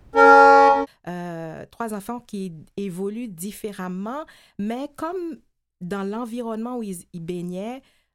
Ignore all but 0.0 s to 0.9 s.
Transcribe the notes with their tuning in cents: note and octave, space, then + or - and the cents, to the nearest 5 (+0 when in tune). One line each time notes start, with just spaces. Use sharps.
C#4 +0 A#4 -30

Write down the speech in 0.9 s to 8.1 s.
euh, trois enfants qui évoluent différemment, mais comme dans l'environnement où ils, baignaient,